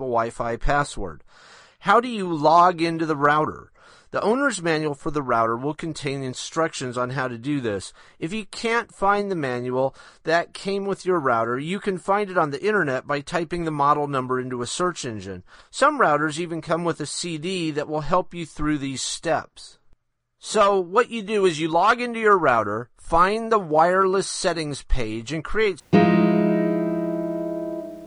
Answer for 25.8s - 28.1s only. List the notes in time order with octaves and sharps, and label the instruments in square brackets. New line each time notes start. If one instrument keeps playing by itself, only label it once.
[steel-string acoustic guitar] F3 G#3 D#4 E4